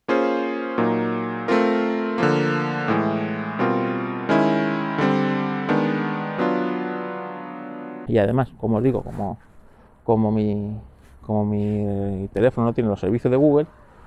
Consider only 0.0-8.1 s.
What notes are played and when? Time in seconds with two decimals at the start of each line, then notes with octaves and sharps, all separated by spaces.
0.08 A#3 C#4 F4 G#4 C5
0.78 A#2 F#3 A#3 D#4
1.48 A3 C4 F4 A#4
2.18 D3 F3 A#3
2.88 A2 E3 G#3
3.59 B2 G3 C4 F4 A#4
4.29 D#3 G#3 C#4 E4
4.98 D3 G3 C4
5.69 D#3 G#3 B3 D4
6.38 F#3 B3 D4 F4